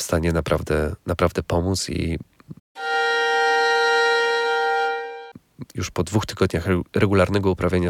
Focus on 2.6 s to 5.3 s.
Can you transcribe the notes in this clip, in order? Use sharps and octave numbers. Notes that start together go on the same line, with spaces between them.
A#4 G5